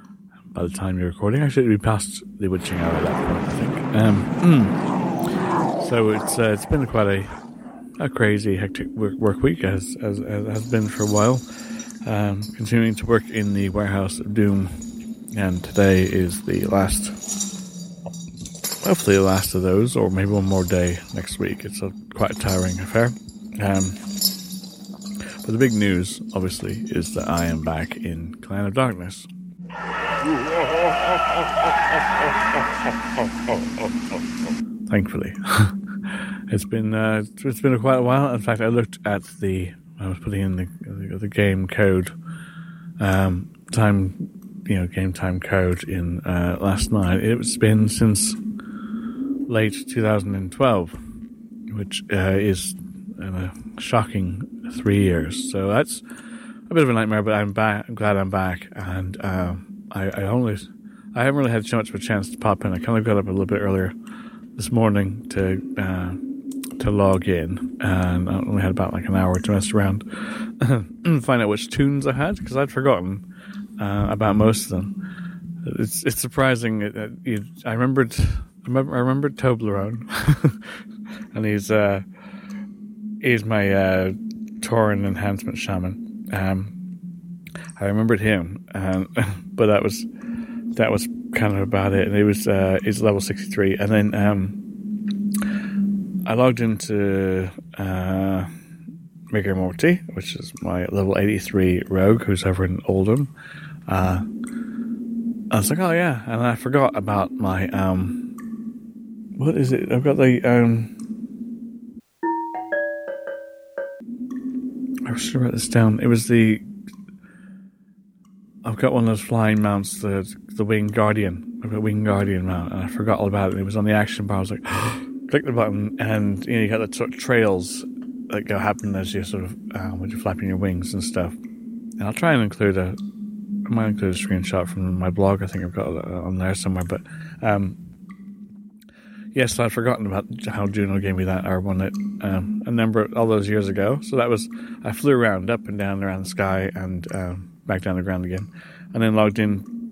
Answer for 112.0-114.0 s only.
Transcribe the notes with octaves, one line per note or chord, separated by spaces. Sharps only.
E4
F#5
D5
C#5
C#5
C#5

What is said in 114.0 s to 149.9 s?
I should write this down. It was the I've got one of those flying mounts, the the Wing Guardian. I've got Wing Guardian mount, and I forgot all about it. It was on the action bar. I was like, click the button, and you know you got the t- trails that go happen as you're sort of um, when you're flapping your wings and stuff. And I'll try and include a, I might include a screenshot from my blog. I think I've got it on there somewhere. But um, yes, I'd forgotten about how Juno gave me that R1 um, a number all those years ago. So that was I flew around up and down around the sky and um, back down the ground again, and then logged in.